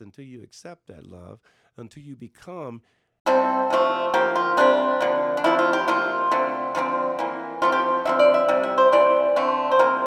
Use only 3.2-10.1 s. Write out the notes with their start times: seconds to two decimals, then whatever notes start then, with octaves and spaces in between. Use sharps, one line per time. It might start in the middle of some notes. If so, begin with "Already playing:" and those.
3.26 C3 G3 C4 A4
3.70 C3 F3 A3
4.14 F3 A#3 G4
4.36 F4
4.57 C3 G3 C4 D4
5.01 D3 F3 A#3
5.37 D4
5.44 F3 A3 C4 E4
5.59 F4
5.73 G4
5.88 C3 F3 A#3 F4
6.31 D3 A3 C4
6.75 D3 F3 A3 C4
7.19 E3 A#3
7.62 F3 A3 C4 F4
7.72 G4
8.05 D3 F3 C4 E5
8.19 D5
8.34 E5
8.49 C3 G3
8.63 E5
8.78 C5
8.92 C3 E3 A3 D5
9.36 D3 A3 C4
9.71 C5
9.79 C3 G3 A#3 A#4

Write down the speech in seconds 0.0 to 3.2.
until you accept that love, until you become